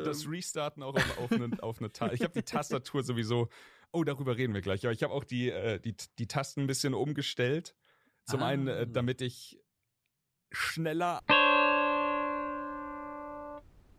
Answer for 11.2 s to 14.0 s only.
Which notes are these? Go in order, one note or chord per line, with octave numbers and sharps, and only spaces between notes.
D4 C5 C#5